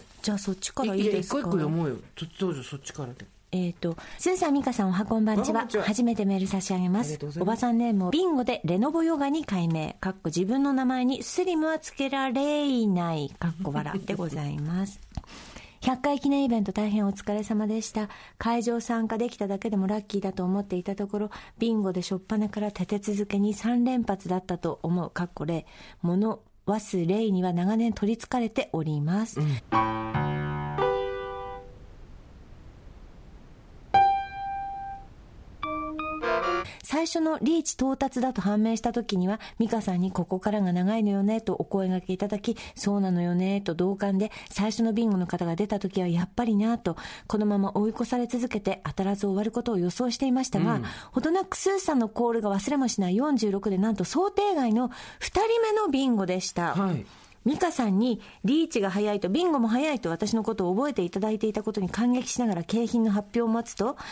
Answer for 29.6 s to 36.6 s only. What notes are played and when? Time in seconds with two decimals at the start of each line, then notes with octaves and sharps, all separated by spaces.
29.72 A2 G5 B5 C#6
30.14 D2
30.78 G4 B4
33.94 G5
35.63 D#4 D6
35.99 D#6
36.23 F3 A#3 B4 C5 E5
36.42 F#3 F4 D6 F6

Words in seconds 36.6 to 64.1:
最初のリーチ到達だと判明した時には、ミカさんにここからが長いのよねとお声掛けいただき、そうなのよねと同感で、最初のビンゴの方が出た時はやっぱりなと、このまま追い越され続けて当たらず終わることを予想していましたが、ほどなくスーさんのコールが忘れもしない46でなんと想定外の2人目のビンゴでした。はい。ミカさんにリーチが早いとビンゴも早いと私のことを覚えていただいていたことに感激しながら景品の発表を待つと、